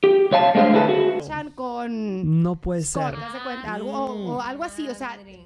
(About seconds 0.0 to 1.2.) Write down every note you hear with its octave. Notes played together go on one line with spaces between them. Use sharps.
G4
C#2 C#5 F5 A5
G#3 A3 D4 G#4 C5 F5
D2 E4 G#4 A4 B4 A5
F#4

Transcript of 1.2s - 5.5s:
Kardashian con No puede ser. Haz de cuenta, algo, o, o algo así, o sea, Madre.